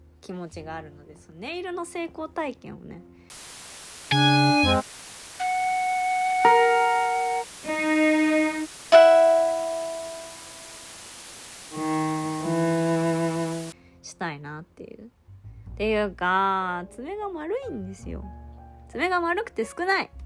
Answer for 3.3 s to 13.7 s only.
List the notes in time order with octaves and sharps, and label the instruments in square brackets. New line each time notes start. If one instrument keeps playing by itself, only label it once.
[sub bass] C#3 [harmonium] D4 [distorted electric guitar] G#5
[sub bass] F2 [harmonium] G#3 C4
[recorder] F#5
[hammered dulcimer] A#4
[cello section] D#4
[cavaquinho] E4 E5 F#5
[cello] D#3
E3